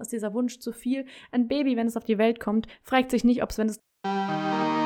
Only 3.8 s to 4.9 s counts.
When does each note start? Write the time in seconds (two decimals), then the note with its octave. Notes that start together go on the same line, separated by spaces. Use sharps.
4.04 G3
4.28 D#3
4.52 A#3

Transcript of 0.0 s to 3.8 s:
Ist dieser Wunsch zu viel? Ein Baby, wenn es auf die Welt kommt, fragt sich nicht, ob es, wenn das